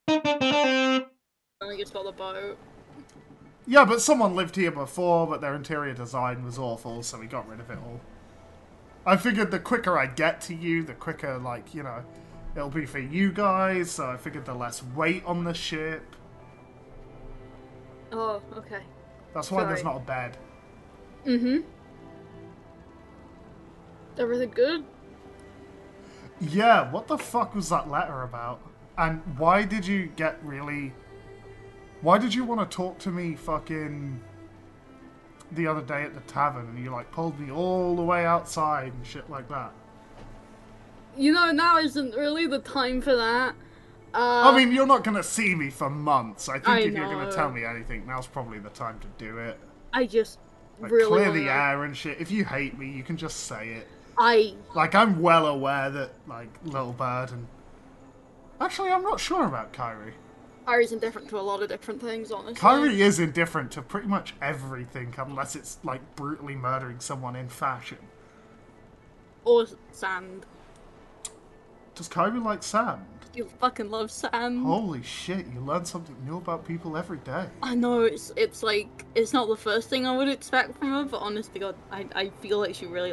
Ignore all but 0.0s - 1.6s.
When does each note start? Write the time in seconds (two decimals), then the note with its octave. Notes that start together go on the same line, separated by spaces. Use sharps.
0.08 D#4
0.25 D4
0.41 C4
0.52 D4
0.64 C4